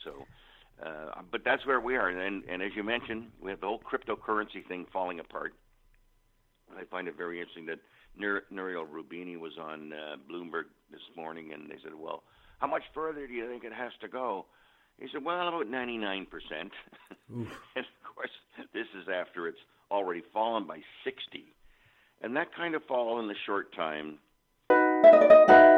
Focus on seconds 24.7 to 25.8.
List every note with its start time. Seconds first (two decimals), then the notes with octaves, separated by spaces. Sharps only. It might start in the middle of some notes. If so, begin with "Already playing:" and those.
Already playing: D#4 F#4 B4
25.04 E5
25.13 D#5
25.21 D5
25.30 D#5
25.48 D#4 F#4 B4 E5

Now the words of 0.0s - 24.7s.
So, uh, but that's where we are. And, and as you mentioned, we have the whole cryptocurrency thing falling apart. I find it very interesting that Nouriel Roubini was on uh, Bloomberg this morning, and they said, "Well, how much further do you think it has to go?" He said, "Well, about 99 percent." and of course, this is after it's already fallen by 60, and that kind of fall in the short time